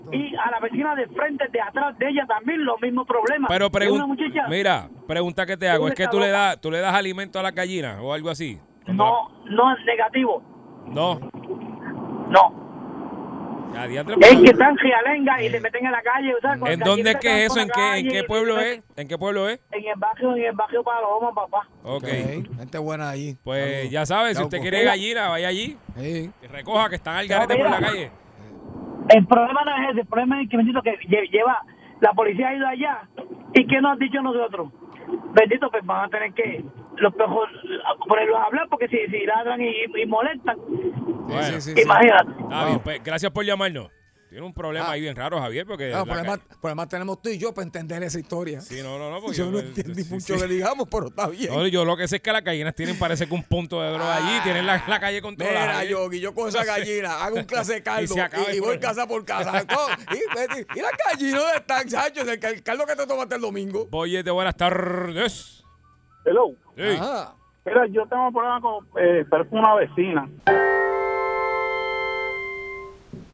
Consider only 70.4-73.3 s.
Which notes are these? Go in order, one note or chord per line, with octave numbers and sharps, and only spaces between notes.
G4 A4 A#4 C5 D5 F5 G5
C6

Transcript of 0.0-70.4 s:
Y a la vecina de frente, de atrás de ella también los mismos problemas. Pero pregunta, mira, pregunta que te hago, es ¿Dónde que tú le das, tú le das alimento a las gallinas o algo así. No, no es negativo. la- no. No. Es que están gialenga y le meten en la calle. o sea, con ¿En dónde es que que es eso? ¿En qué, en pueblo es? ¿En qué pueblo es? En el barrio, en el barrio Paloma, papá. Ok. Gente buena allí. Pues Saludos. ya sabes, si usted quiere gallina, vaya allí. Sí. Y recoja que están al garete por la calle. El problema no es ese, el problema es que bendito que lle- lleva, la policía ha ido allá. ¿Y qué nos han dicho nosotros? Bendito, pues van a tener que los perros a- ponerlos a hablar porque si, si ladran y, y molestan, Bueno, Sí, sí, sí. imagínate. Está bien, pues, gracias por llamarnos. Tiene un problema Ah. ahí bien raro, Javier, porque... No, la problemas tenemos tú y yo para entender esa historia. Sí, no, no, no. porque yo no pues, entendí sí, mucho sí. que digamos, pero está bien. No, yo lo que sé es que las gallinas tienen, parece que un punto de droga allí, tienen la, la calle controlada. Mira, Javier. Yogi, yo con esa gallina hago un clase de caldo Y se acaba y, el y voy problema. casa por casa. y, y, y las gallinas ¿dónde están, Sacho? El, cal- caldo que te tomaste el domingo. Oye, de buenas tardes. Hello. Mira, yo tengo un problema con, eh, pero con una vecina.